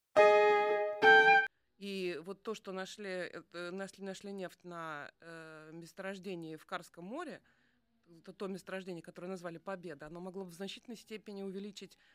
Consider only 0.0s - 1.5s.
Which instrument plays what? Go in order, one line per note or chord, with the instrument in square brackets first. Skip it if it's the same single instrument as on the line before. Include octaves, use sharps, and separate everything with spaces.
[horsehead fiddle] G#4 [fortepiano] D#5
[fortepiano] A4 [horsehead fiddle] G5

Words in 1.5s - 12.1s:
И вот то, что нашли, нашли, нашли нефть на э, месторождении в Карском море, это то месторождение, которое назвали Победа, оно могло бы в значительной степени увеличить